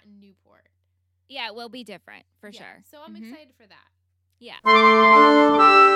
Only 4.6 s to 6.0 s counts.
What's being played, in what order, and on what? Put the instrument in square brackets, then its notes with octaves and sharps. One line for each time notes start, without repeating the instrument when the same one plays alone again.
[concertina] A3 [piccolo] C6
[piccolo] D6
C6
C6
[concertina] D4 A4
[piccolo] D6
[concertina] G4 [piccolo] E6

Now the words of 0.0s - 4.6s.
in Newport Yeah, it will be different for Yeah, sure. So I'm Mhm. excited for that. Yeah. I